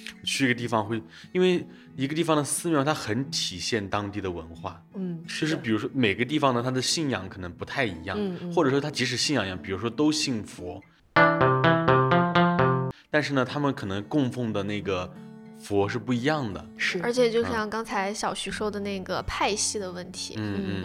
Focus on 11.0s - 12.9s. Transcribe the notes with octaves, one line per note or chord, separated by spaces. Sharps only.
E3 D4
C3
E3
C3
F3
F3
C3